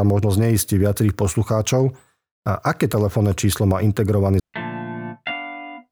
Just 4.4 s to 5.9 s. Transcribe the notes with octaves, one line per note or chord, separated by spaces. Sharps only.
A#2 D3 F3 A3
B3 D4 F5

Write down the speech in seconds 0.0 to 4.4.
možno zneistí viacerých poslucháčov. A aké telefónne číslo má integrovaný